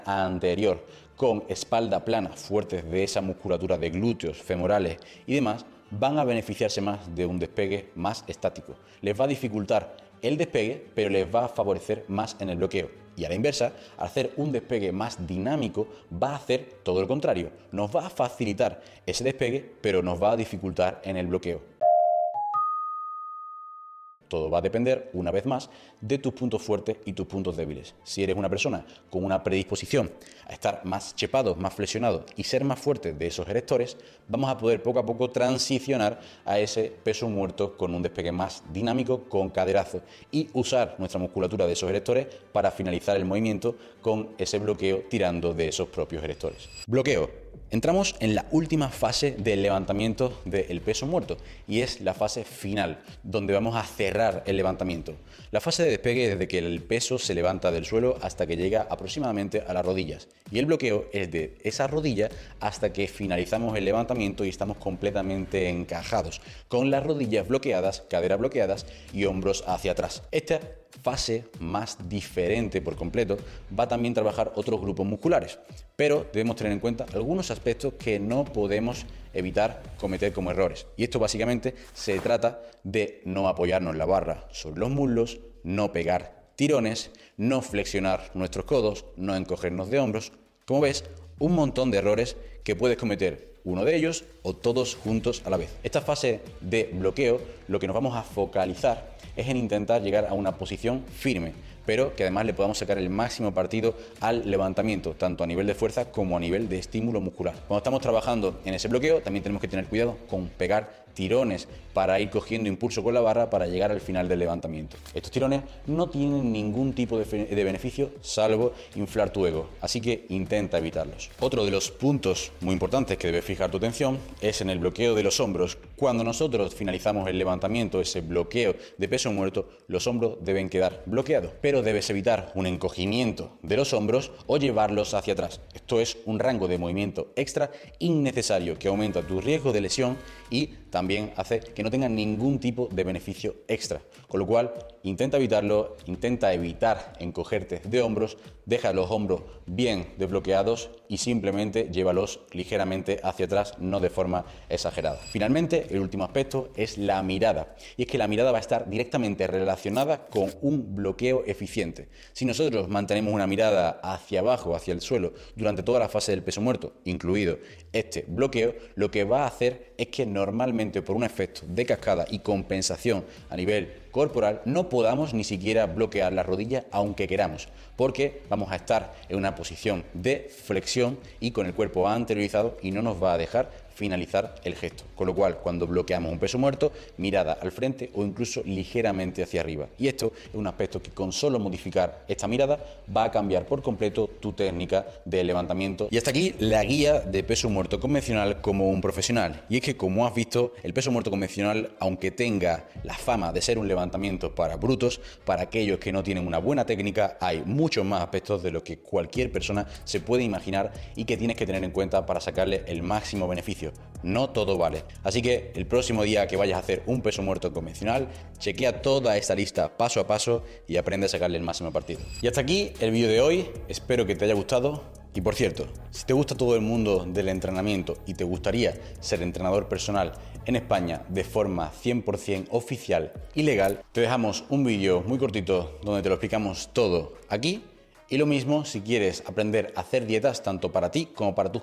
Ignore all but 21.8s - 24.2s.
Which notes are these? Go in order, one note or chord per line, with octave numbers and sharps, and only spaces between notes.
D#5 F5
G#5
D#6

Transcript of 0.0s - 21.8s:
anterior, con espalda plana, fuertes de esa musculatura de glúteos, femorales y demás, van a beneficiarse más de un despegue más estático. Les va a dificultar el despegue, pero les va a favorecer más en el bloqueo. Y a la inversa, hacer un despegue más dinámico, va a hacer todo lo contrario. Nos va a facilitar ese despegue, pero nos va a dificultar en el bloqueo.